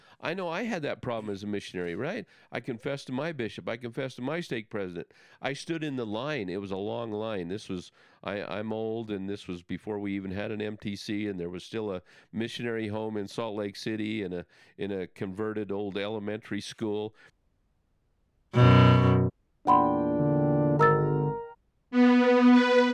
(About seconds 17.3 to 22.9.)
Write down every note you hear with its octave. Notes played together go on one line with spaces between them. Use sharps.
F#2 B2
E2 A#2 D4 F#5 G5 B5 C6
D3
G#1 A#4 D#5 E6 A6
B3
B4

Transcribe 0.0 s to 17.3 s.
I know I had that problem as a missionary, right? I confessed to my bishop. I confessed to my stake president. I stood in the line. It was a long line. This was, I, I'm old, and this was before we even had an MTC, and there was still a missionary home in Salt Lake City and a in a converted old elementary school.